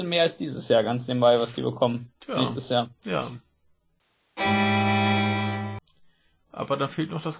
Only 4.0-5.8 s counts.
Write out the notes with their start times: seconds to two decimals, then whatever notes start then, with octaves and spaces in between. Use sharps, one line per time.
4.37 G#2 G3 E4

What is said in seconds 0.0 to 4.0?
mehr als dieses Jahr, ganz nebenbei, was die bekommen. Ja. Nächstes Jahr. Ja.